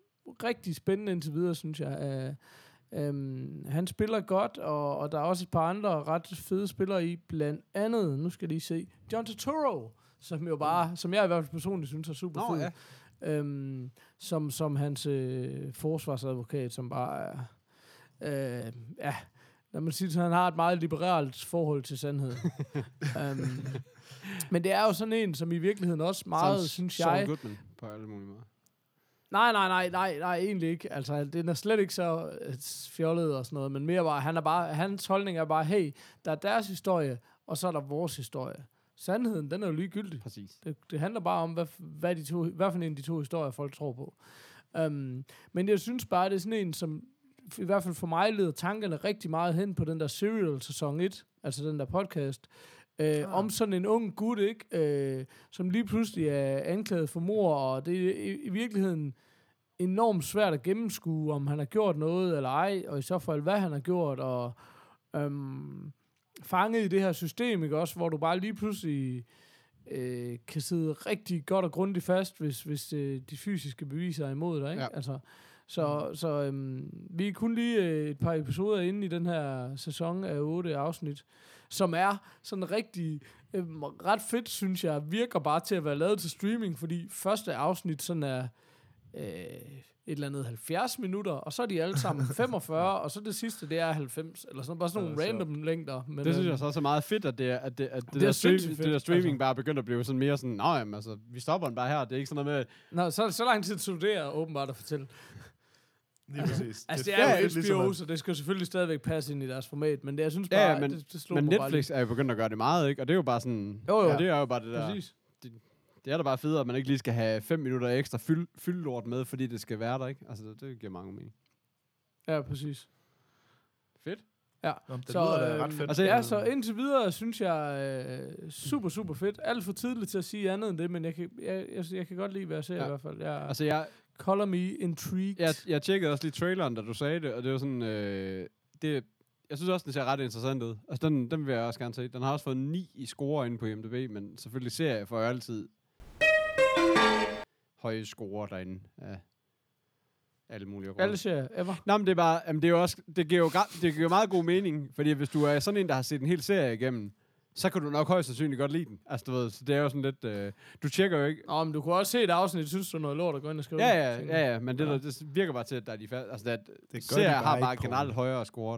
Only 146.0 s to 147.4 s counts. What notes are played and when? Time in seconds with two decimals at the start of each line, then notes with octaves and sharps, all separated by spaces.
146.21 D#5
146.58 C5
146.76 E4
146.96 G#3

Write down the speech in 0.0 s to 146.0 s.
rigtig spændende indtil videre, synes jeg. Uh, um, han spiller godt, og, og der er også et par andre ret fede spillere i, blandt andet, nu skal jeg lige se, John Turturro, som jo bare, som jeg i hvert fald personligt synes er super Nå, fed. ja. Øhm, som, som hans øh, forsvarsadvokat, som bare er, øh, ja, lad mig sige, det, han har et meget liberalt forhold til sandheden. um, men det er jo sådan en, som i virkeligheden også meget, Sådan synes Saul jeg, Goodman på alle mulige måder. Nej, nej, nej, nej, nej, egentlig ikke. Altså, den er slet ikke så øh, fjollet og sådan noget, men mere bare, han er bare, hans holdning er bare, hey, der er deres historie, og så er der vores historie. Sandheden, den er jo ligegyldig. Præcis. Det, det handler bare om, hvad, hvad, de to, hvad for en af de to historier, folk tror på. Um, men jeg synes bare, det er sådan en, som i hvert fald for mig leder tankerne rigtig meget hen på den der Serial sæson 1, altså den der podcast, øh, Ah. om sådan en ung gut, ikke, øh, som lige pludselig er anklaget for mor, og det er i, i virkeligheden enormt svært at gennemskue, om han har gjort noget eller ej, og i så fald, hvad han har gjort, og øhm, fanget i det her system, ikke også, hvor du bare lige pludselig øh, kan sidde rigtig godt og grundigt fast, hvis, hvis øh, de fysiske beviser er imod dig, ikke? Ja. Altså, så, så øhm, vi er kun lige øh, et par episoder inde i den her sæson af otte afsnit, som er sådan rigtig øhm, ret fedt, synes jeg, virker bare til at være lavet til streaming, fordi første afsnit sådan er øh, et eller andet 70 minutter, og så er de alle sammen 45, og så det sidste, det er 90, eller sådan bare sådan nogle Ja, så- random længder. Men, Det synes øhm, jeg så også er meget fedt, at det, er, at det, at det, Det det, er der, stream, sindssygt det fedt, der streaming altså. bare er begyndt at blive sådan mere sådan, nej, altså, vi stopper den bare her. Det er ikke sådan noget med, Nå, så, så lang tid tog det er åbenbart at fortælle. Lige præcis. Altså, det fedt, er jo ligesom HBO, at- så det skal selvfølgelig stadigvæk passe ind i deres format, men det, jeg synes bare, ja, men- det, det slog men Netflix er jo begyndt at gøre det meget, ikke? Og det er jo bare sådan, Jo, jo. Ja, det er jo bare det der, Præcis. det er da bare fedt, at man ikke lige skal have fem minutter ekstra fyld, fyldelort med, fordi det skal være der, ikke? Altså, det, det giver mange mening. Ja, præcis. Fedt. Ja. Nå, det Så, lyder da øhm, ret fedt. altså, Ja, så indtil videre synes jeg øh, super, super fedt. Alt for tidligt til at sige andet end det, men jeg kan, jeg, jeg, jeg kan godt lide, hvad jeg ser ja. I hvert fald. Jeg, altså, Altså, jeg, color me intrigued. jeg, jeg tjekkede også lige traileren, da du sagde det, og det var sådan, øh, det, jeg synes også, den ser ret interessant ud. Altså, den, den vil jeg også gerne se. Den har også fået 9 i score inde på IMDb, men selvfølgelig ser jeg for altid